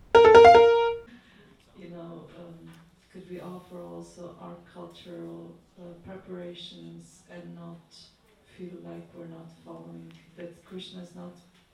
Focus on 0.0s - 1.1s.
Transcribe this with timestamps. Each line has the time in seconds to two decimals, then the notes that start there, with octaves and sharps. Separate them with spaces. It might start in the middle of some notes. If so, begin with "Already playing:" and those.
0.15 A#4
0.25 A4
0.35 A#4
0.45 F5
0.55 A#4